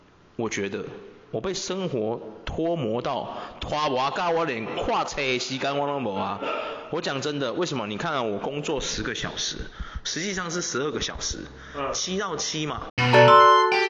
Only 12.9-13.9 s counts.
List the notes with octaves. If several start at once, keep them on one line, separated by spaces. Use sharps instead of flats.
B2
F#4 A4 D5 A5 A#5 F#6
C6 E6
G4 G5